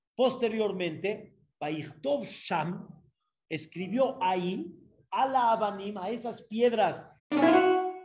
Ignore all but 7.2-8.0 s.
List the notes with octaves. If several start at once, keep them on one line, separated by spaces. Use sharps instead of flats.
D4
C#4
E4
F4
F#4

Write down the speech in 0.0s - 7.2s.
Posteriormente, Baichtov Sham escribió ahí a la Abanim, a esas piedras